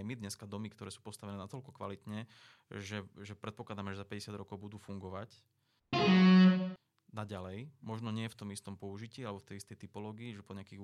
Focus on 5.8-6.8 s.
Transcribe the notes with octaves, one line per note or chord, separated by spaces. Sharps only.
F4
G#4
F#3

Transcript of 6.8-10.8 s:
naďalej, možno nie v tom istom použití alebo v tej istej typológii, že po nejakých